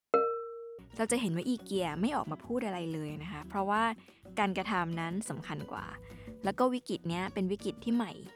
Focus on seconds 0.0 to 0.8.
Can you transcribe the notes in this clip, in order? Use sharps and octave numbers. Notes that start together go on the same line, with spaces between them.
A#4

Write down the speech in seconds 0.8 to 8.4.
เราจะเห็นว่าอีเกียไม่ออกมาพูดอะไรเลยนะคะ เพราะว่าการกระทำนั้นสำคัญกว่าแล้วก็วิกฤตเนี้ยเป็นวิกฤตที่ใหม่